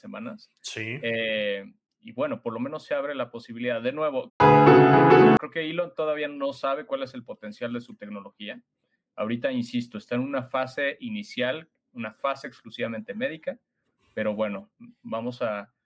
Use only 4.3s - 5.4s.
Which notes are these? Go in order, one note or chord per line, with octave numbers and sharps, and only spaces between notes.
D2 G#4 B4
C#3 F#4 A4
E3 G#4
F#4 A4
A3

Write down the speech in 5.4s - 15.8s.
creo que Elon todavía no sabe cuál es el potencial de su tecnología. Ahorita, insisto, está en una fase inicial, una fase exclusivamente médica, pero bueno, vamos a,